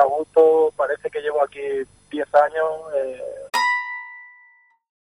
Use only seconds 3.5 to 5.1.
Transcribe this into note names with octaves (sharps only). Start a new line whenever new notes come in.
A#5 B5